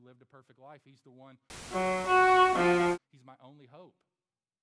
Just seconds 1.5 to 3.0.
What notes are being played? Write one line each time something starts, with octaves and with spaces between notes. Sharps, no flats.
F#3
F#4
F3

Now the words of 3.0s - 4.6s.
he's my only hope.